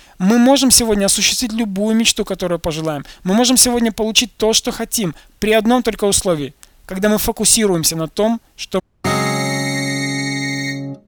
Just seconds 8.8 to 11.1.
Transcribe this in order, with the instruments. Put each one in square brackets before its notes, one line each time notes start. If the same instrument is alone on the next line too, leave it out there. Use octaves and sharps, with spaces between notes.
[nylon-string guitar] C#3 [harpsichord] F#3 G#3 C4 [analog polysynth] A#6 C7 C#7